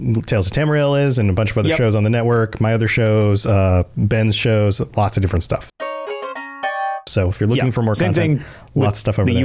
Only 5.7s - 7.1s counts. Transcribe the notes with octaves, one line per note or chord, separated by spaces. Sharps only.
D#4 C#5
G#4 A#4 C#5
C#4 C5
C#4 A#5
D5 D#5 G5 C#6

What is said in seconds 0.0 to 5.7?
Tales of Tamriel is, and a bunch of other Yep. shows on the network. My other shows, uh, Ben's shows, lots of different stuff.